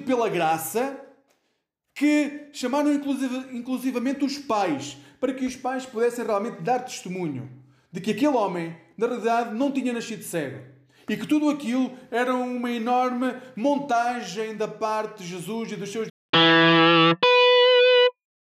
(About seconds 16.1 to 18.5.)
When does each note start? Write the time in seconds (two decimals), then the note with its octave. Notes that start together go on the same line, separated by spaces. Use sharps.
16.34 E3
17.23 B4